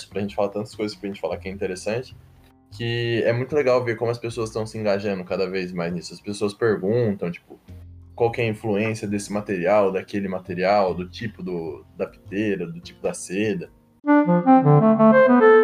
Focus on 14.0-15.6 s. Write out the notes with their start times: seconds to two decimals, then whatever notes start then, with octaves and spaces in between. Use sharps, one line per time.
14.06 D4
14.27 F3
14.46 C4
14.63 D3
14.81 A3
14.98 A3
15.13 C5
15.28 B3
15.41 A4